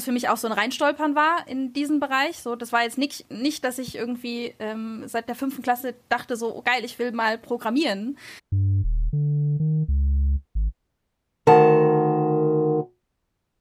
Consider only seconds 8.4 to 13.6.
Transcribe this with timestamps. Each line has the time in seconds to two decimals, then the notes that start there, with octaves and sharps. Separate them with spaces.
8.52 G2
8.84 D#1
9.13 D3
9.60 D#3
9.88 C#2
10.55 G#1
11.47 D2 D#3 A#4 F#5 A5